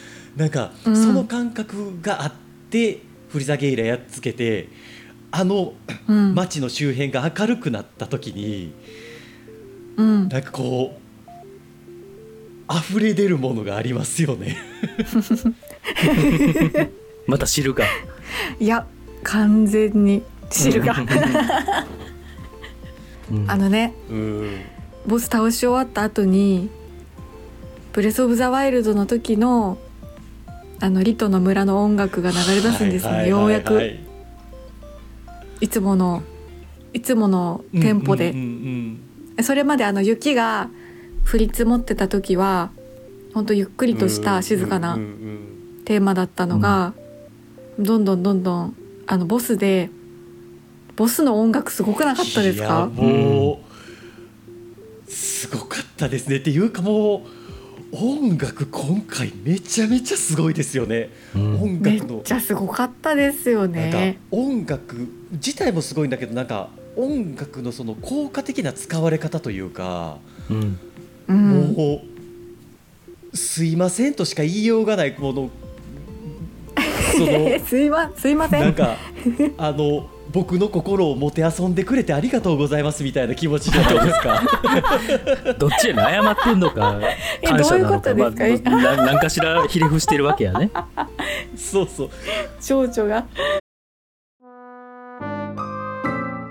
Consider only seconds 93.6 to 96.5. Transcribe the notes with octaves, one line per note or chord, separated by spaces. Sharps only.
B3
G#1 D4
C5 D6 D#6
F2 A#2 C#4 D6 E6 B6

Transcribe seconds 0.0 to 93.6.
なんかそうん。の感覚があってフリザゲイラやっつけてあのうん。街の周辺が明るくなった時にうん。なんかこう溢れ出るものがありますよね。また汁が。いや完全に汁が。うん。あのねうんボス倒し終わった後にブレス・オブ・ザ・ワイルドの時のあのリトの村の音楽が流れ出すんですよ、はいはいようやくはいつものいつものテンポで、うんうんそれまであの雪が降り積もってた時は本当ゆっくりとした静かうなんうん。テーマだったのが、どんどんどんどんあのボスでボスの音楽すごくなかったですか？もうすごかったですねっていうかもう音楽今回めちゃめちゃすごいですよね。うん音め楽のっちゃすごかったですよなんかね。音楽自体もすごいんだけどなんか音楽のその効果的な使われ方というか、うんうん、もうすいませんとしか言いようがないものその すいますいません。なんかあの僕の心をもてあそんでくれてありがとうございますみたいな気持ちじゃないですか。どっちへの謝ってんのかえ感謝なのか。どういうことですか？まあななんかしらひれ伏してるわけやね。そうそう。少女が。